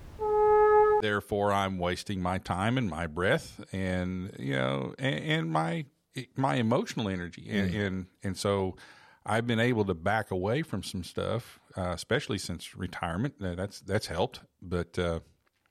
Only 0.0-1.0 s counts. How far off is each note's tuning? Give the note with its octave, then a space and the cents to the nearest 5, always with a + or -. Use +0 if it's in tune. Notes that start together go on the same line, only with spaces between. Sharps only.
G#4 +35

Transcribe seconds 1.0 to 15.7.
therefore I'm wasting my time and my breath and you know and, and my my emotional energy and, Mm. and and so I've been able to back away from some stuff, uh, especially since retirement. That's that's helped, but uh,